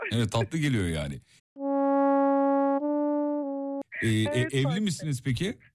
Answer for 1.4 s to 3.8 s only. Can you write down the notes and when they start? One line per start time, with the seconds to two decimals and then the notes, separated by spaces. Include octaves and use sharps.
1.59 C#4
2.81 D4
3.43 C#4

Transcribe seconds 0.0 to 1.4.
Evet tatlı geliyor yani.